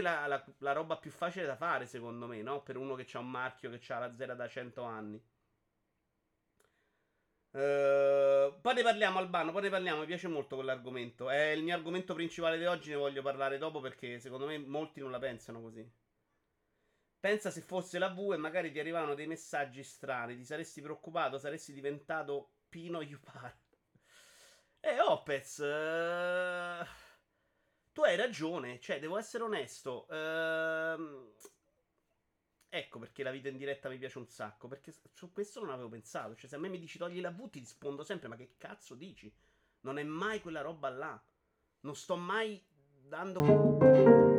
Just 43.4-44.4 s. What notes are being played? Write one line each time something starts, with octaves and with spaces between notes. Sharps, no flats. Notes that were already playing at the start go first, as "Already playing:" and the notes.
Already playing: D3
G#3
G#3
D3 C4 C5
G3
A#3 A#4
G3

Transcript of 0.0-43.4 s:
la, la, la roba più facile da fare, secondo me, no? Per uno che ha un marchio che ha la zera da 100 anni. Uh, poi ne parliamo Albano, poi ne parliamo, mi piace molto quell'argomento. È il mio argomento principale di oggi, ne voglio parlare dopo perché secondo me molti non la pensano così. Pensa se fosse la V e magari ti arrivavano dei messaggi strani, ti saresti preoccupato, saresti diventato Pino Yupar. Eh, Opez, uh, tu hai ragione, cioè, devo essere onesto. Uh, ecco perché la vita in diretta mi piace un sacco, perché su questo non avevo pensato. Cioè, se a me mi dici togli la V, ti rispondo sempre, ma che cazzo dici? Non è mai quella roba là. Non sto mai dando